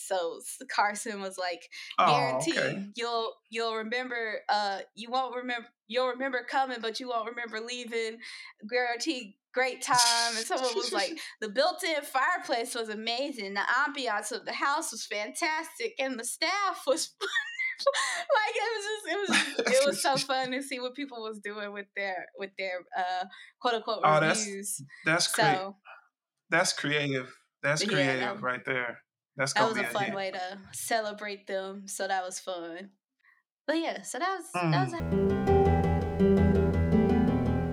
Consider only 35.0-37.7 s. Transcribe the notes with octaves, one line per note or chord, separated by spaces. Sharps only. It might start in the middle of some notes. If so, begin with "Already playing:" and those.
Already playing: E2 A4
G3
C3
E2 G4
E2
E2
E2
G3
E2
E2
E2
G3 A3
E2 B3
B2 C4
E2 C4